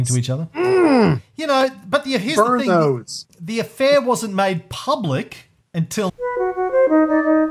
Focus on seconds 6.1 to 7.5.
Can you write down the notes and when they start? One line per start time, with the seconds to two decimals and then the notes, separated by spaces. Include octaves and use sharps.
6.21 B4
6.38 F#4
6.55 F#4
6.72 C5
6.89 D#4
7.07 D#4 D5
7.24 D#4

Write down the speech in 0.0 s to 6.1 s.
to each other. You know, but the, here's Burn the thing: those. the affair wasn't made public until